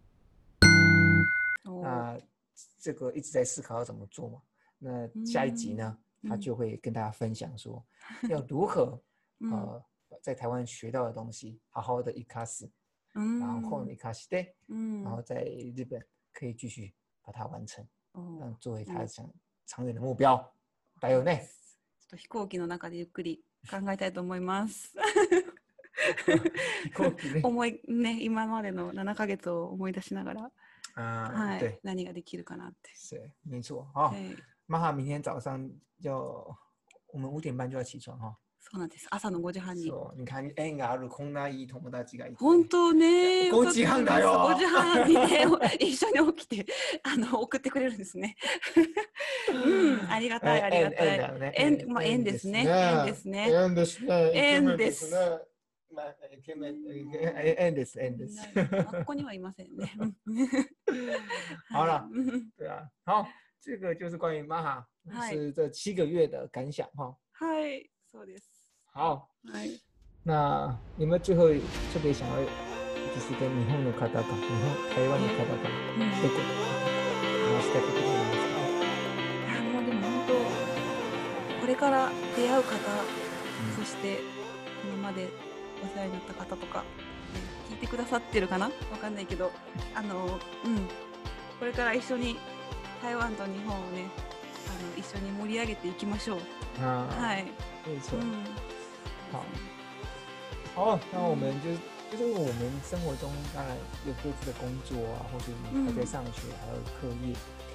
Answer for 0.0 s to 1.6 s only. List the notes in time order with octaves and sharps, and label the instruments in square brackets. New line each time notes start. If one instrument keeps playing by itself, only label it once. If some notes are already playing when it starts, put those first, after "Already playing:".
[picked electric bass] G2 E3 [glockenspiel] F#6 C7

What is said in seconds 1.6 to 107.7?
おー那这个一直在思考要怎么做嘛。那下一集呢，他嗯就会跟大家分享说，要如何うん呃在台湾学到的东西，好好的一卡死，うん然后一卡西对，うん然后在日本可以继续把它完成，おー让作为他嗯想长远的目标。还有呢，ちょっと飛行機の中でゆっくり考えたいと思います。飛行機ね思いね、今までの7ヶ月を思い出しながら、啊，はい对，，何ができるかなって。是没错啊。はい妈哈明天早上要我们五点半就要起床哈。そうなんです。朝の5時半に。そう、你看縁があるこんないい友達がいて。本当ね。5時半だよ5時半にね、一緒に起きて、あの、送ってくれるんですね。うん、ありがたい、ありがたい。縁ね。縁まあ縁ですね縁ですね縁ですね。縁ですね。まあ、イケメン、え縁です、縁です。まあここにはいませんね。う ん好了对啊，好，这个就是关于玛哈，嗨是这七个月的感想哈。はい、そうです。好，はい。那有没有最后特别想要，就是跟日本の方か、日本台湾の方か、うん。一言話したいことがありますか？いやもうでも本当これから出会う方、そして今までお世話になった方とか、ね聞いてくださってるかな？わかんないけどあのうん。これから一緒に台湾と日本をねあの一緒に盛り上げていきましょう。啊，はい、没错う。ん、好，好，那我们就就是我们生活中当然有各自的工作啊，或者你还在上学，还有课业